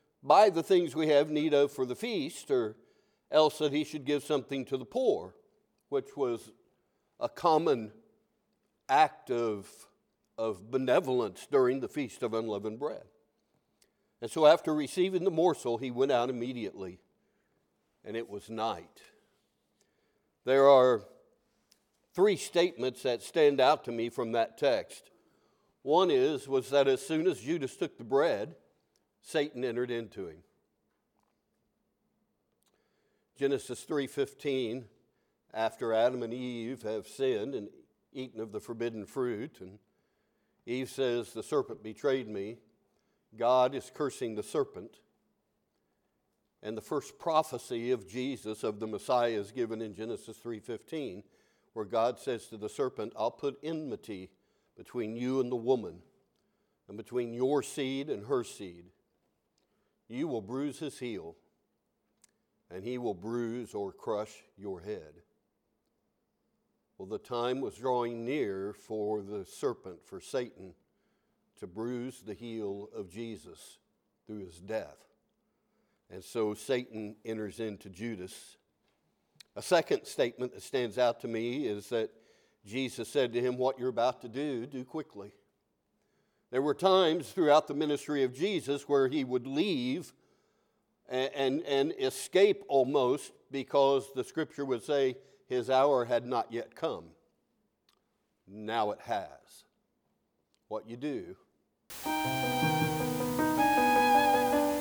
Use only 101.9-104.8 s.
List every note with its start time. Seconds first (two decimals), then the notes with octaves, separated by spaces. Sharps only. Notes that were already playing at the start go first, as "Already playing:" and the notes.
102.06 D#4 G5
102.24 C3
102.43 B3
102.62 D#3
102.82 D#3
103.00 B3
103.20 B3
103.39 D#4
103.58 D4 G#5
103.77 B3
103.96 B3
104.15 D4
104.34 B3
104.53 D4